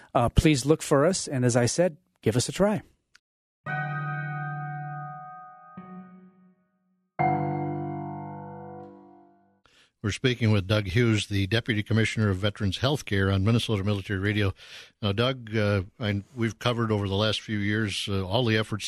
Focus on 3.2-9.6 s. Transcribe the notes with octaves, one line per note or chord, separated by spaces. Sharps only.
D3 E3 F#3 D#5 F#5 G5
F#3
G1 F5 F#5 C7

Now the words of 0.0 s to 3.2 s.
Uh, please look for us, and as I said, give us a try.